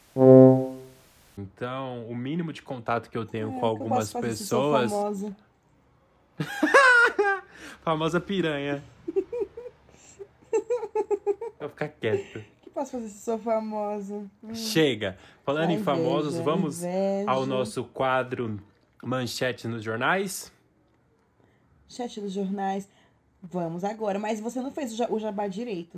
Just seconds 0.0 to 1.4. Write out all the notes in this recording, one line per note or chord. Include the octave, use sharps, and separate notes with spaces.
C3